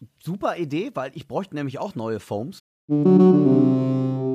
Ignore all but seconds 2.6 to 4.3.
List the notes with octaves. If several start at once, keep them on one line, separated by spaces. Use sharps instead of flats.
D3
F#3
F#3
D3
C3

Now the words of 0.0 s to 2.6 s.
super Idee, weil ich bräuchte nämlich auch neue Foams.